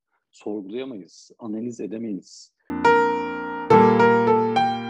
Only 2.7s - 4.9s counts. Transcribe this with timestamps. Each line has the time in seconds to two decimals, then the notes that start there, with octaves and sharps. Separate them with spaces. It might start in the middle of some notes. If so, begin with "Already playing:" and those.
Already playing: F2 A#3 D4
2.85 A#4
3.70 A#2 G3 A#3 A4
3.99 A#4
4.27 A4
4.56 G5